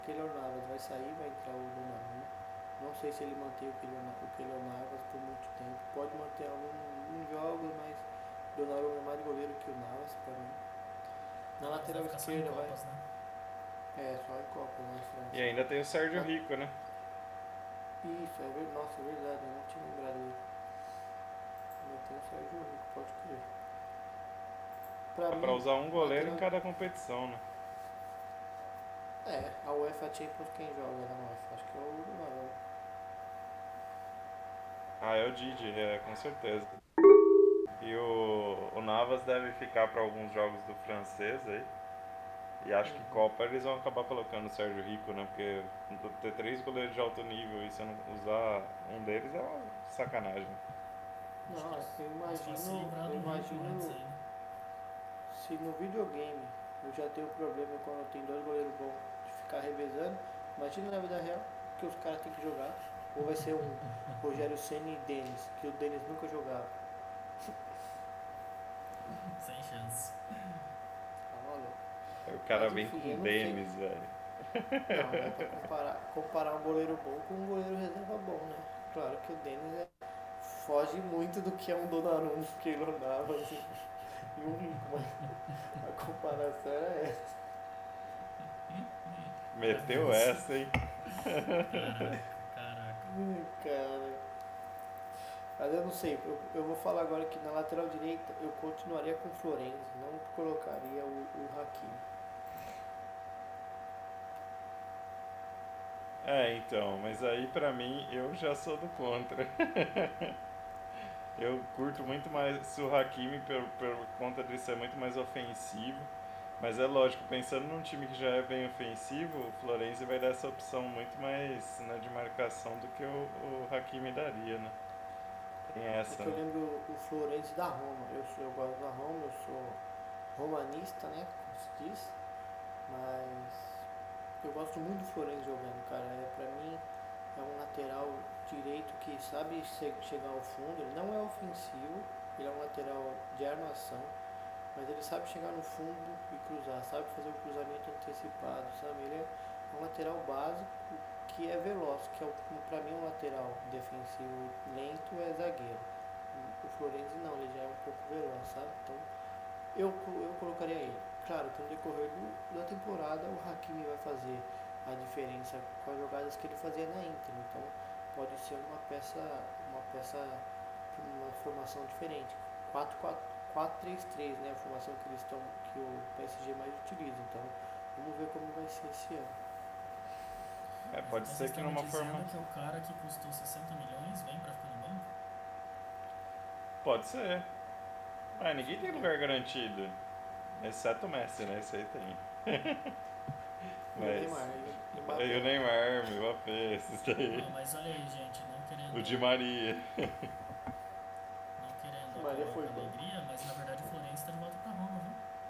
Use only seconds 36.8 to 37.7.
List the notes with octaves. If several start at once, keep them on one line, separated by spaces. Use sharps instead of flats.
E4
G4
G#4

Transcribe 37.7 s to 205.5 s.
E o, o Navas deve ficar para alguns jogos do francês aí. E acho que Copa eles vão acabar colocando o Sérgio Rico, né? Porque ter três goleiros de alto nível e você não usar um deles é uma sacanagem. Nossa, eu imagino, eu imagino se no videogame eu já tenho problema quando tem dois goleiros bons de ficar revezando, imagina na vida real que os caras têm que jogar Ou vai ser um Rogério Senna e Denis, que o Denis nunca jogava. Sem chance. Maluco. O cara vem com Denis, velho. Não, dá pra comparar, comparar um goleiro bom com um goleiro reserva bom, né? Claro que o Denis é, foge muito do que é um Donnarumma que ele andava assim, e um rico, mas a comparação era essa. Meteu essa, hein? Caraca, caraca. Cara. Mas eu não sei, eu, eu vou falar agora que na lateral direita eu continuaria com o Florenzi, não colocaria o, o Hakimi. É, então, mas aí pra mim eu já sou do contra. eu curto muito mais o Hakimi por, por conta de ser muito mais ofensivo. Mas é lógico, pensando num time que já é bem ofensivo, o Florenzi vai dar essa opção muito mais né, de marcação do que o, o Hakimi daria, né? Tem essa. Eu lembro o Florenzi da Roma. Eu, sou, eu gosto da Roma, eu sou romanista, né? Como se diz. Mas eu gosto muito do Florenzi jogando, cara. É, pra mim é um lateral direito que sabe chegar ao fundo. Ele não é ofensivo, ele é um lateral de armação mas ele sabe chegar no fundo e cruzar, sabe fazer o cruzamento antecipado, sabe? Ele é um lateral básico que é veloz, que é para mim um lateral defensivo lento é zagueiro. O Florenzi não, ele já é um pouco veloz, sabe? Então eu, eu colocaria ele. Claro que no decorrer do, da temporada o Hakimi vai fazer a diferença com as jogadas que ele fazia na Inter. Então pode ser uma peça, uma peça, uma formação diferente. 4-4 4-3-3, né? A formação que eles estão, que o PSG mais utiliza. Então, vamos ver como vai ser esse ano. É, pode Mas ser que numa forma. que o cara que custou 60 milhões vem pra ficar no banco? Pode ser. Mas ninguém tem lugar garantido. Exceto o Messi, né? Esse aí tem. mas... O Neymar, e o Neymar, o Mbappé, esses daí. Não, mas olha aí, gente, não querendo. O Di Maria. Maria foi alegria, mas na verdade o Florencio está de volta para Roma, viu?